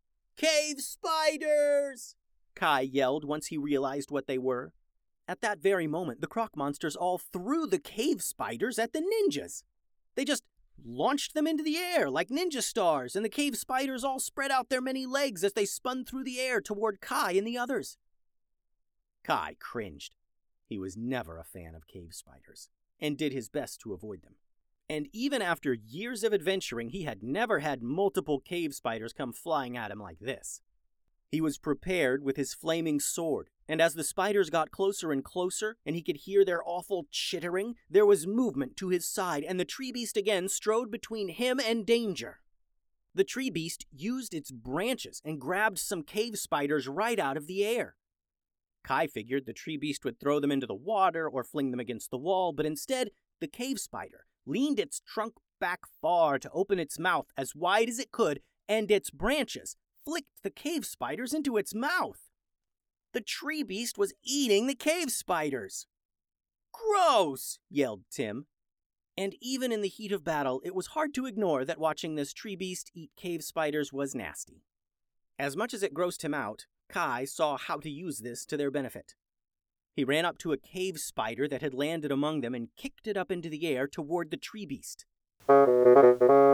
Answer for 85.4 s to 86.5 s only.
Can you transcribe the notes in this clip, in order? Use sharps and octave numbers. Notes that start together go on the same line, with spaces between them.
C#3
B2
B2
C#3
B2
B2
C#3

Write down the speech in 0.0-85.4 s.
Cave spiders! Kai yelled once he realized what they were. At that very moment, the croc monsters all threw the cave spiders at the ninjas. They just launched them into the air like ninja stars, and the cave spiders all spread out their many legs as they spun through the air toward Kai and the others. Kai cringed. He was never a fan of cave spiders, and did his best to avoid them. And even after years of adventuring, he had never had multiple cave spiders come flying at him like this. He was prepared with his flaming sword, and as the spiders got closer and closer, and he could hear their awful chittering, there was movement to his side, and the tree beast again strode between him and danger. The tree beast used its branches and grabbed some cave spiders right out of the air. Kai figured the tree beast would throw them into the water or fling them against the wall, but instead, the cave spider leaned its trunk back far to open its mouth as wide as it could, and its branches flicked the cave spiders into its mouth. The tree beast was eating the cave spiders. Gross! yelled Tim. And even in the heat of battle, it was hard to ignore that watching this tree beast eat cave spiders was nasty. As much as it grossed him out, Kai saw how to use this to their benefit. He ran up to a cave spider that had landed among them and kicked it up into the air toward the tree beast.